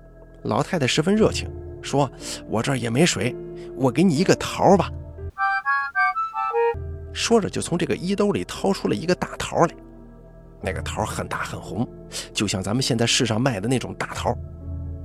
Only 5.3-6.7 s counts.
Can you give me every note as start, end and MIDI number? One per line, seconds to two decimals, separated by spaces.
5.38 5.58 79
5.38 5.58 86
5.38 5.58 88
5.38 5.58 91
5.65 5.85 80
5.65 5.85 85
5.65 5.85 89
5.65 5.85 92
5.95 6.09 78
5.95 6.09 86
5.95 6.09 91
6.13 6.33 88
6.34 6.50 79
6.34 6.50 81
6.34 6.50 86
6.34 6.50 88
6.52 6.69 70
6.52 6.69 80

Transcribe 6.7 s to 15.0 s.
说着就从这个衣兜里掏出了一个大桃来。那个桃很大很红，就像咱们现在市上卖的那种大桃。